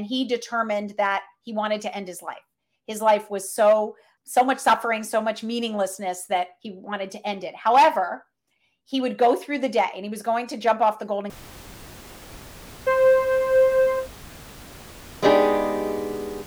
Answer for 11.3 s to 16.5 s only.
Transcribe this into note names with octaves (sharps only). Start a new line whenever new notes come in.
C5
G#3 B3 D4 D#4 G4 G#4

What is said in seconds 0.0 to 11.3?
he determined that he wanted to end his life. His life was so so much suffering, so much meaninglessness that he wanted to end it. However, he would go through the day and he was going to jump off the Golden